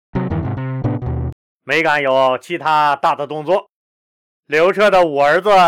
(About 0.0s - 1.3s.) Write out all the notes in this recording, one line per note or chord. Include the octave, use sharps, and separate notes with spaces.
C3 F#3
E2 G2 D#3 E3
G#2 C3
C3
A2 C3 B3 D4
D#2 B2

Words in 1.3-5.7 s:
没敢有其他大的动作。刘彻的五儿子